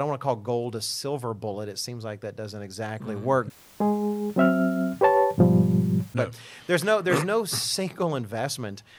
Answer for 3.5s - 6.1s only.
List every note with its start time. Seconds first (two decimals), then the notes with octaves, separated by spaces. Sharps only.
3.80 G#3 G#4
4.36 F#3 C4 E5 F6
5.01 G4 B4 C#5 A5
5.38 G#2 B2 F3 G3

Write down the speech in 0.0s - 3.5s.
I don't want to call gold a silver bullet. It seems like that doesn't exactly work.